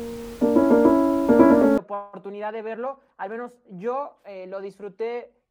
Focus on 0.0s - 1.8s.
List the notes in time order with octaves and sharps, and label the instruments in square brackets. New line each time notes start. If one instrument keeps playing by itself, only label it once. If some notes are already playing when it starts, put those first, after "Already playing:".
Already playing: [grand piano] A#3
A#3 D4
C#4 E4
A#3 D4
C#4 E4
A#3 D4
C#4 E4
A#3 D4
A3 C#4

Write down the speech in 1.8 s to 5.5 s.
oportunidad de verlo, al menos yo eh, lo disfruté